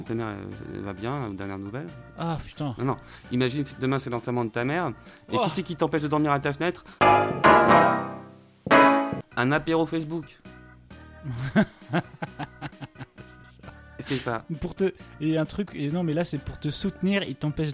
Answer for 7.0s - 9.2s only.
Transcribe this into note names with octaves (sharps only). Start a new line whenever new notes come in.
G#1 E4 G#4 D5 F5 A5
D#2 G#3 A#3 D4 E4 F4
G2 C3 E3 A#3 D#4
A3 C#4 D#4 E4 G#4 B4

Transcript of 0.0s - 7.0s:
Ta mère elle, va bien, aux dernières nouvelles. Ah putain. Non, non. Imagine si demain c'est l'enterrement de ta mère. Et Oh. qui c'est qui t'empêche de dormir à ta fenêtre?